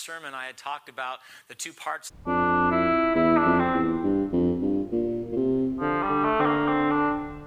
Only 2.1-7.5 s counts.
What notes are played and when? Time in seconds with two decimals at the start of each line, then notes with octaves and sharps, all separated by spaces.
2.27 F2 D4
2.72 E4
3.15 E2 E4
3.37 D4
3.45 F2
3.59 C4
3.74 E2
4.04 G2
4.33 F2
4.62 G2
4.92 A#2
5.32 A#2
5.36 C3
5.80 D3 F3
6.02 G3
6.09 D3
6.24 A3
6.39 D3 C4
6.46 A#3
6.68 C4
6.91 D4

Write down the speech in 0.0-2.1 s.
sermon, I had talked about the two parts